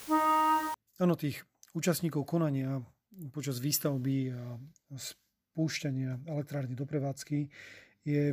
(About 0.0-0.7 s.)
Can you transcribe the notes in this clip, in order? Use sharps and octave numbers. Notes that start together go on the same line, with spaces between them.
D#4